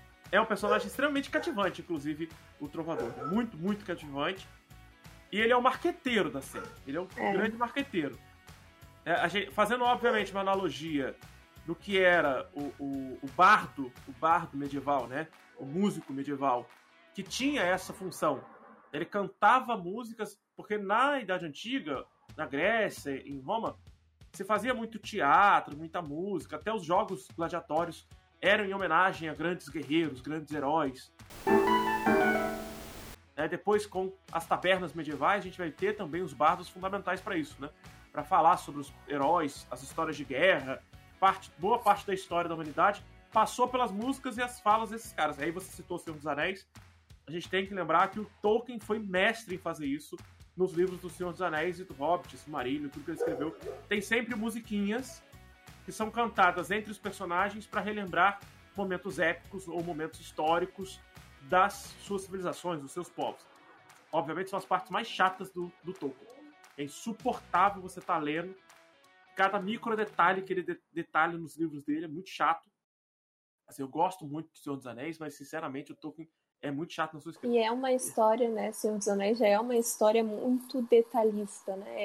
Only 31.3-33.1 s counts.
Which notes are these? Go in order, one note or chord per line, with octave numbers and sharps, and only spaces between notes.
A3 E4 G4 A5
B5
A5
A3 D#4 G4 G5
F#5
E5